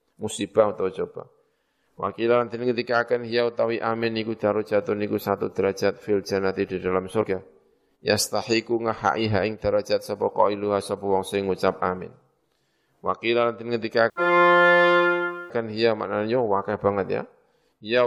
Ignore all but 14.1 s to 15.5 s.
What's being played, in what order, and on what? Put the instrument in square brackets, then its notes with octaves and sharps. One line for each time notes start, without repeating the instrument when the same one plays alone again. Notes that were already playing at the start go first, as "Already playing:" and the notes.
[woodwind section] F3 F4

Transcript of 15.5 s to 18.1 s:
akan hiya maknanya wakah banget ya. Ya